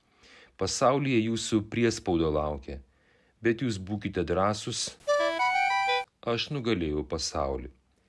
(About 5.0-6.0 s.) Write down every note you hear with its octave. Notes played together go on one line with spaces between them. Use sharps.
D5
E4
F#5 B5
G5
B5
B4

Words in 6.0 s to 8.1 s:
aš nugalėjau pasaulį.